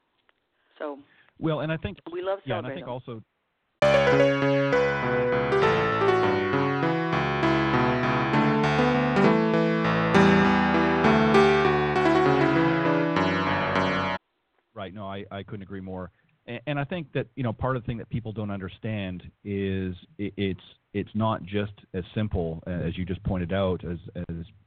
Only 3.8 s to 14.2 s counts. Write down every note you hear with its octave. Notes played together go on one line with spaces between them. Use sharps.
C#2 D5
C#5
B4
C#3
C#5
C#3
C#2 B4
B2
C#2
G4
A1 A4
A1
G4
F#4
G2
C#3
E3
C#2
C#2 E4
B2
C#2
D3 A3
D2
B3
D2
G3
E3 A3
E3
A1
E2 G3
E2
E3
D2 A3
D2 G4
D2 F#4
D2 F#4
E4
F#4
C#3
E4
E3
E3 D4
F#2
G1
F#2